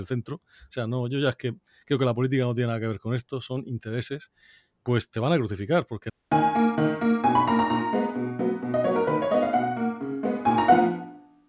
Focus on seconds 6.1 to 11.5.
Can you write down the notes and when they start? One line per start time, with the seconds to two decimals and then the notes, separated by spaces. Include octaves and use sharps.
6.31 D#3 G#5
6.55 A#3
6.78 D#3
7.01 A#3
7.24 B2 G#5
7.35 B5
7.47 A#3 A#5
7.59 A#5
7.70 A#2 A#5
7.93 G#3 B3
8.15 B2
8.39 F#3 B3
8.62 B2
8.74 D#5
8.84 F#3 B3 C#5
8.96 A#4
9.07 D#3 B4
9.22 C#5
9.31 G#3 B3 D#5
9.43 F5
9.53 B2 F#5
9.77 A#3
10.00 C#3
10.23 G#3 B3
10.45 A#2 G#5
10.58 A#5
10.68 F3 B3 F#5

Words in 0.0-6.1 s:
el centro, o sea, no, yo ya es que creo que la política no tiene nada que ver con esto, son intereses, pues te van a crucificar, porque